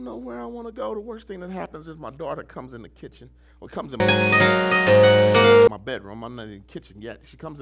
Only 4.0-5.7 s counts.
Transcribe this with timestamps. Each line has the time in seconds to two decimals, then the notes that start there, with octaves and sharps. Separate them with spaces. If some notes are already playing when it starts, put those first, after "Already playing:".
Already playing: G#2 F#3
4.08 G#5
4.32 D#5
4.40 F#3 F5
4.71 D#5
4.87 G#2
5.03 F#5
5.34 A#3 F#5
5.44 F5